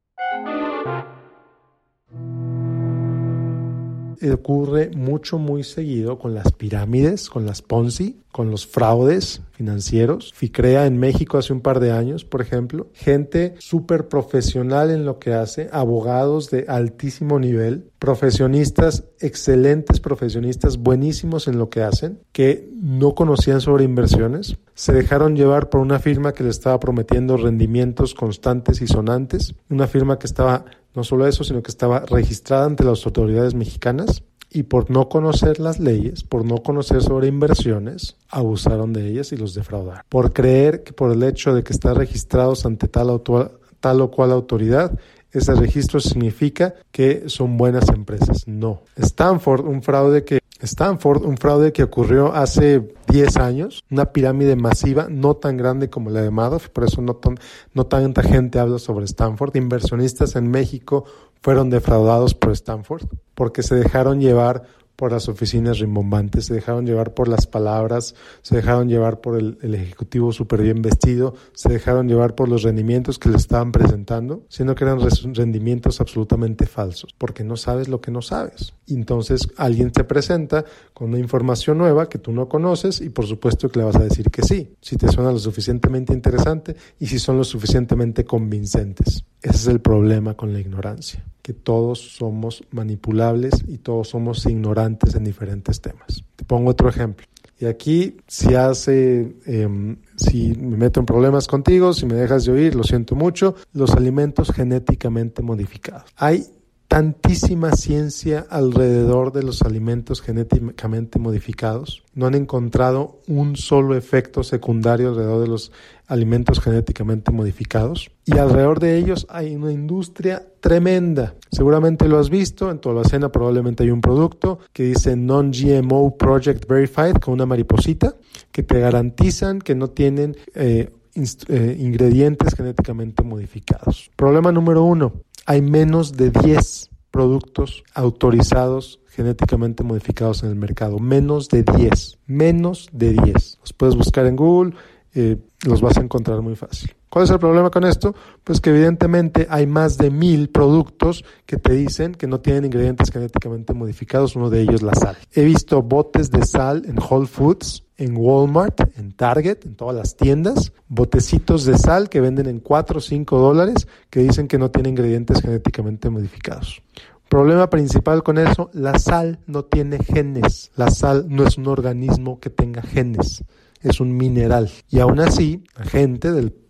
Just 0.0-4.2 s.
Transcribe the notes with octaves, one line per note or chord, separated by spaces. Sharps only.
C5 F#5 G5
A3 C4 G#4
D4 D#4 F#4 B4 D#5
G#4 C6 D6
C#4 F#4 A4 A#4
C3 F4 G#5 A#5
B2 E3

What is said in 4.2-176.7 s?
ocurre mucho, muy seguido con las pirámides, con las Ponzi, con los fraudes financieros. FICREA en México hace un par de años, por ejemplo. Gente súper profesional en lo que hace, abogados de altísimo nivel, profesionistas, excelentes profesionistas, buenísimos en lo que hacen, que no conocían sobre inversiones, se dejaron llevar por una firma que le estaba prometiendo rendimientos constantes y sonantes, una firma que estaba no solo eso, sino que estaba registrada ante las autoridades mexicanas y por no conocer las leyes, por no conocer sobre inversiones, abusaron de ellas y los defraudaron. Por creer que por el hecho de que están registrados ante tal, tal o cual autoridad, ese registro significa que son buenas empresas. No. Stanford, un fraude que Stanford, un fraude que ocurrió hace 10 años, una pirámide masiva, no tan grande como la de Madoff, por eso no, no tanta gente habla sobre Stanford. Inversionistas en México fueron defraudados por Stanford porque se dejaron llevar por las oficinas rimbombantes, se dejaron llevar por las palabras, se dejaron llevar por el, ejecutivo súper bien vestido, se dejaron llevar por los rendimientos que le estaban presentando, siendo que eran rendimientos absolutamente falsos, porque no sabes lo que no sabes. entonces alguien te presenta con una información nueva que tú no conoces y por supuesto que le vas a decir que sí, si te suena lo suficientemente interesante y si son lo suficientemente convincentes. Ese es el problema con la ignorancia que todos somos manipulables y todos somos ignorantes en diferentes temas. Te pongo otro ejemplo. Y aquí, si hace, em, si me meto en problemas contigo, si me dejas de oír, lo siento mucho, los alimentos genéticamente modificados. Hay tantísima ciencia alrededor de los alimentos genéticamente modificados. No han encontrado un solo efecto secundario alrededor de los alimentos genéticamente modificados. Y alrededor de ellos hay una industria tremenda. Seguramente lo has visto, en toda la escena probablemente hay un producto que dice Non-GMO Project Verified con una mariposita que te garantizan que no tienen... Eh, eh, ingredientes genéticamente modificados. Problema número uno, hay menos de 10 productos autorizados genéticamente modificados en el mercado. Menos de 10. Menos de 10. Los puedes buscar en Google, eh, los vas a encontrar muy fácil. ¿Cuál es el problema con esto? Pues que evidentemente hay más de mil productos que te dicen que no tienen ingredientes genéticamente modificados, uno de ellos la sal. He visto botes de sal en Whole Foods, en Walmart, en Target, en todas las tiendas, botecitos de sal que venden en 4 o 5 dólares que dicen que no tienen ingredientes genéticamente modificados. Problema principal con eso, la sal no tiene genes. La sal no es un organismo que tenga genes, es un mineral. Y aún así, la gente del